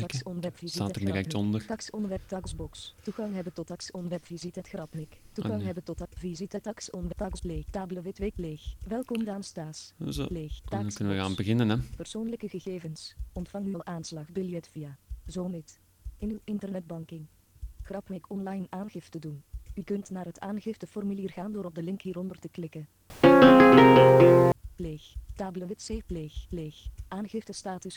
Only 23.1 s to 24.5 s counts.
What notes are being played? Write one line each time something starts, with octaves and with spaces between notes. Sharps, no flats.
F3 C#4
C4
G#3
G#4
C3
A#4
C3
F3